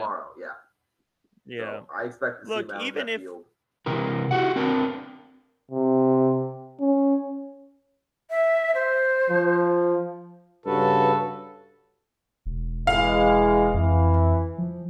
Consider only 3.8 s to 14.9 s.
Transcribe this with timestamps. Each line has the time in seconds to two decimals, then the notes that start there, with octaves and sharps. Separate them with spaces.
3.86 C3 E3 A#4
4.31 E4 F#4 G4 F#5
4.56 C4 D4 A#4
5.71 C3
6.80 C#4
8.30 E5
8.75 C5
9.30 F3
10.66 G2 C#3 F#4 A4 B4
12.46 E1
12.87 E3 G#3 F5
13.74 F2 E3
14.58 F3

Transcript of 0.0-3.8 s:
Tomorrow. Yeah. Yeah. So I expect to Look, see him even if field.